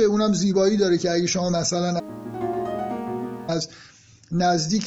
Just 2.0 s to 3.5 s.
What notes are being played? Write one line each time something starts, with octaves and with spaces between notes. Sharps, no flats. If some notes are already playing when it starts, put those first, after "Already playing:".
Already playing: G#3 D#4
A#2
A#2
F#4
A#2 F4
F4
G#3
D#5
G#3 F#5
A#3 F#5
B2
A#3